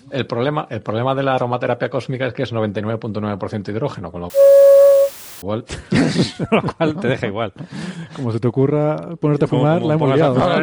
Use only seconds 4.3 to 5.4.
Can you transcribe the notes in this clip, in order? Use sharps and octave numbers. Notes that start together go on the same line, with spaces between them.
C#5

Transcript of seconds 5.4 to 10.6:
cual Lo cual te deja igual. Como se te ocurra ponerte a Como- fumar, como la hemos liado.